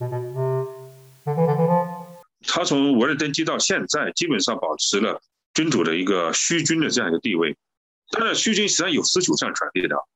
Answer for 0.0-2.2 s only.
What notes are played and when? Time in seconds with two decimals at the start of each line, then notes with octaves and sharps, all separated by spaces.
0.01 B2
0.12 B2
0.32 C3
1.27 D3
1.37 E3
1.47 D3
1.58 E3
1.68 F3